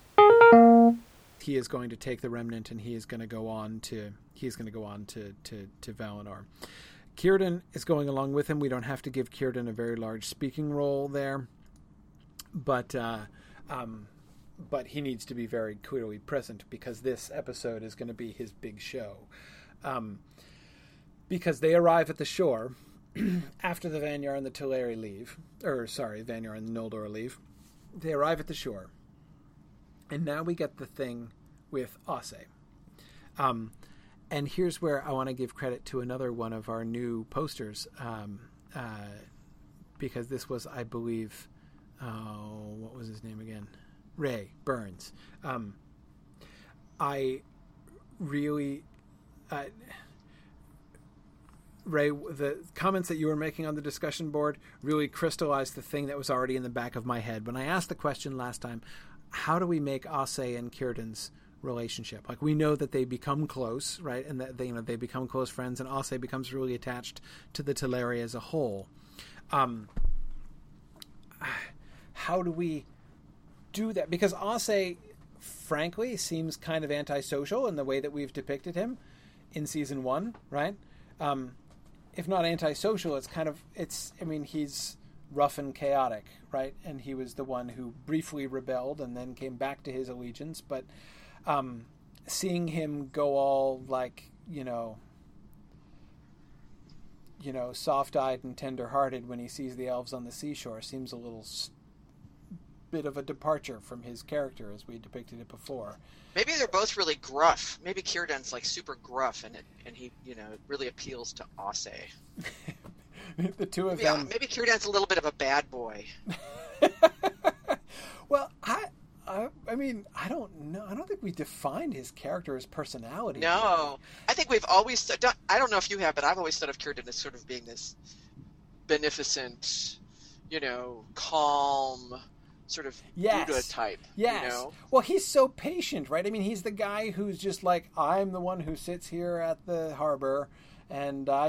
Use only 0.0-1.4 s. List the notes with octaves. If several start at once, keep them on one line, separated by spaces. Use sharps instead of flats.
G#4
A#4
A#4
A#3